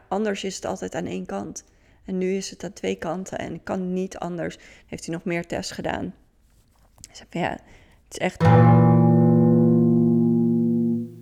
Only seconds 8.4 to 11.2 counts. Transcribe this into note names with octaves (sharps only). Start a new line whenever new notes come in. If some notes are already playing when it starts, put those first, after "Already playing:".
A#2 E3